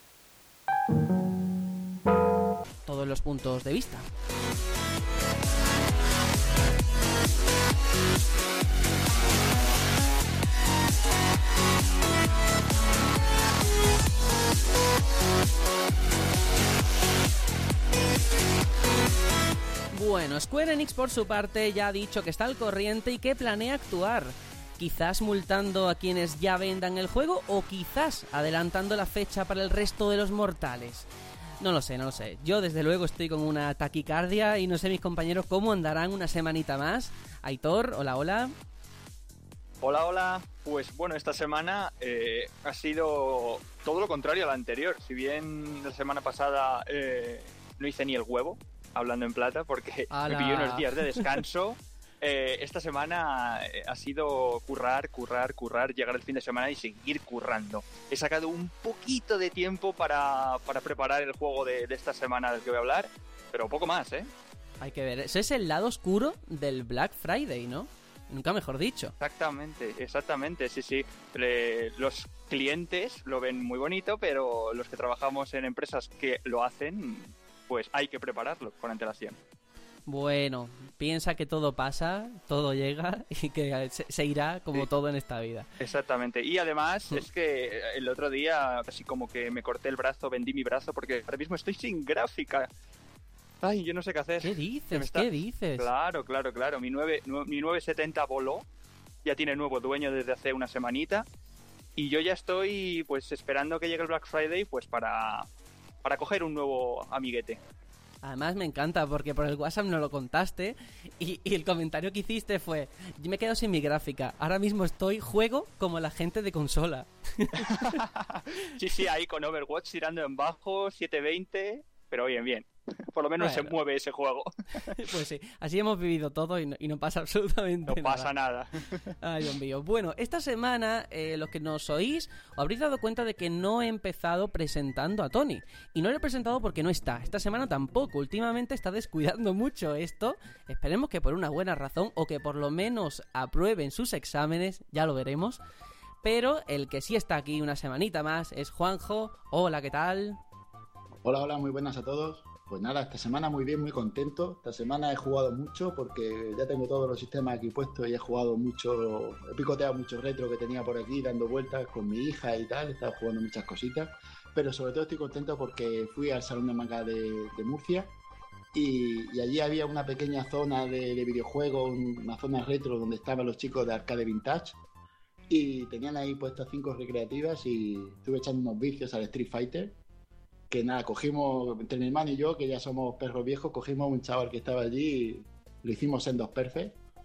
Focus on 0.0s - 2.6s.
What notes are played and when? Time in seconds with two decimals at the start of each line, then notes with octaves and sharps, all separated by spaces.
0.68 G5 G#5
0.89 F#2 A2 D#3 A3 A#3
1.09 F#3
2.05 F2 G3 A4 B4 F5 D#6